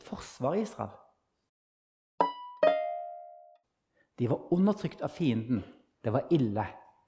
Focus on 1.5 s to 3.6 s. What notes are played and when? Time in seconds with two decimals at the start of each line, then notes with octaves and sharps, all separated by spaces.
2.21 B5
2.63 D#5 F5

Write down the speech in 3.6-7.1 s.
De var undertrykt av fienden. Det var ille.